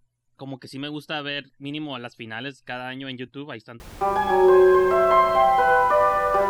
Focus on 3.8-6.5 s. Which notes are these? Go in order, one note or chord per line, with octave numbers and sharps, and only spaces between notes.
G3
G#5
F#3
C5
C5
E5
C6
G5
B4
D5
G3